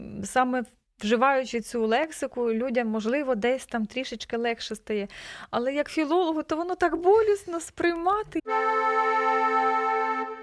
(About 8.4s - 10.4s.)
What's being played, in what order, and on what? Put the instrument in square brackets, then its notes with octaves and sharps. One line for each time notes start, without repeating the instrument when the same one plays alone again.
[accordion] C4 A4